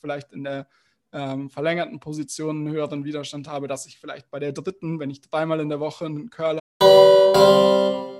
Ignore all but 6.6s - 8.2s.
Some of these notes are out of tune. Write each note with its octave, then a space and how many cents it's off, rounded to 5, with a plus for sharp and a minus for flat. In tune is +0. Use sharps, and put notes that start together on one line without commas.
G3 -35 B4 +0
G3 +0 C4 +0 F5 +0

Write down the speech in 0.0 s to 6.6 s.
vielleicht in der ähm, verlängerten Position einen höheren Widerstand habe, dass ich vielleicht bei der dritten, wenn ich dreimal in der Woche einen Curl